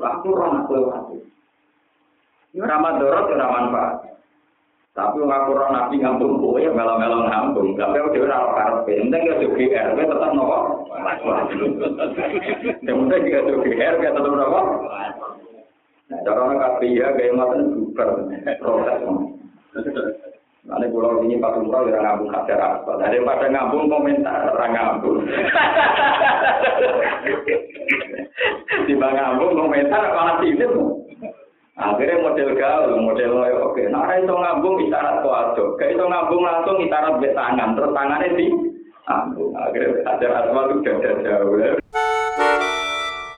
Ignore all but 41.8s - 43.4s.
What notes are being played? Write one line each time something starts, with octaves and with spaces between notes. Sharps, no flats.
A4 F#5
D4 F#4 A4 A#4
E5 D6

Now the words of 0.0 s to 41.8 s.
aku ora nak lewat. Ora madorot. Tapi aku ora nabi ngambung ya melo-melo ngambung. Tapi dhewe ora karep. Penting ya juga GR tetep nopo? Penting ya juga GR tetep nopo? Cara orang kafe ya, kayak macam super proses. Nanti pulau ini pas umroh ya ngambung kafe apa? Daripada ngambung komentar, orang ngambung. Tiba ngambung komentar, malah tidak. Akhirnya model gaul, model loyo oke. Nah, itu ngambung isyarat kuado. Kayak itu ngambung langsung isyarat be tangan, terus tangannya di ngambung. Akhirnya ada asma itu dada jauh.